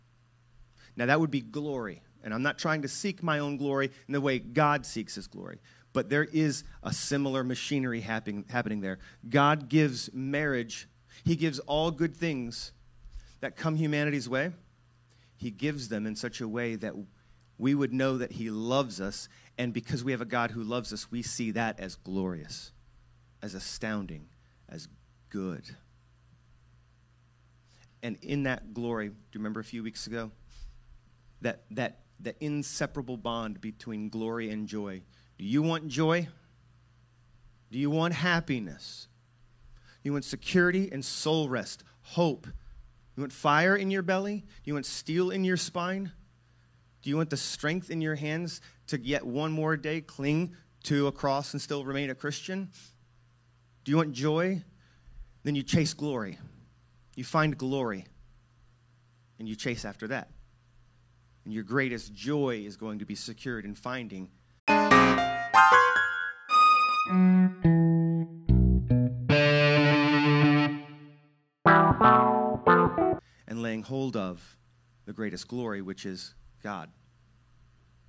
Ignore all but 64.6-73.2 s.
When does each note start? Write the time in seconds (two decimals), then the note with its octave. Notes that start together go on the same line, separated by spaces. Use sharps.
64.68 G#3 D4 A5 D#7
64.91 B1 C4 G#4 D6 A#6
65.18 F5
65.54 G5 A5 C6 D#6 F6 G6
65.72 B4 C6 C#6 F#6 G#6
65.96 G#6
66.51 D#6
67.06 F#3
67.64 E3
68.49 B1
68.90 B2
69.30 D3 D4
71.66 E3 G3 E4 F#4 G4 D5
72.01 B2 A3
72.67 F3 B3 A4
72.98 E4 F#4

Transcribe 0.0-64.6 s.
Now, that would be glory. And I'm not trying to seek my own glory in the way God seeks his glory. But there is a similar machinery happening, happening there. God gives marriage, He gives all good things that come humanity's way. He gives them in such a way that we would know that He loves us. And because we have a God who loves us, we see that as glorious, as astounding, as good. And in that glory, do you remember a few weeks ago? That, that, the inseparable bond between glory and joy. Do you want joy? Do you want happiness? You want security and soul rest, hope. You want fire in your belly? Do you want steel in your spine? Do you want the strength in your hands to yet one more day cling to a cross and still remain a Christian? Do you want joy? Then you chase glory. You find glory and you chase after that. And your greatest joy is going to be secured in finding